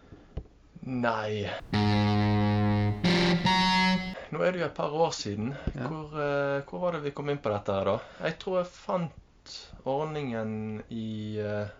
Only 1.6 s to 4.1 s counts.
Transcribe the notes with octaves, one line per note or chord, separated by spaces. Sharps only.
G#2
F3 G3
F#3 A#5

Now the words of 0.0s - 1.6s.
Nei,